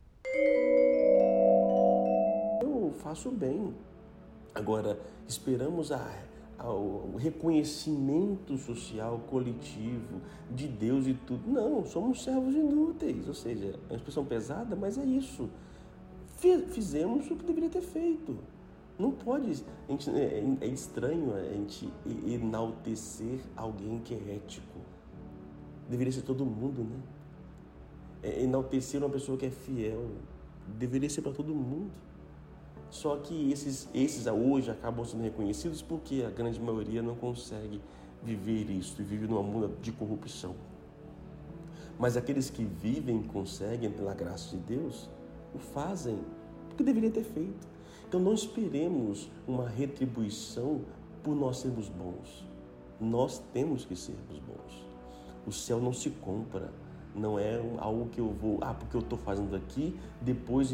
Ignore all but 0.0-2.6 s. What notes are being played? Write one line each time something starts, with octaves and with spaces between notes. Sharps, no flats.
C5
D#4 C#5
B4
B3 C5
D#4 C#5
D#5
G3 D5
F5
G3 E5
G3
F5
B3
F#5
F5
D#4
G#3 E5
G#3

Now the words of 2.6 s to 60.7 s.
eu faço bem. Agora, esperamos a, a, o reconhecimento social coletivo de Deus e tudo. Não, somos servos inúteis. Ou seja, é uma expressão pesada, mas é isso. Fizemos o que deveria ter feito. Não pode. A gente, é, é estranho a gente enaltecer alguém que é ético. Deveria ser todo mundo, né? É enaltecer uma pessoa que é fiel. Deveria ser para todo mundo. Só que esses, esses hoje acabam sendo reconhecidos porque a grande maioria não consegue viver isso e vive numa mundo de corrupção. Mas aqueles que vivem conseguem, pela graça de Deus, o fazem porque deveria ter feito. Então não esperemos uma retribuição por nós sermos bons. Nós temos que sermos bons. O céu não se compra. Não é algo que eu vou, ah, porque eu estou fazendo aqui, depois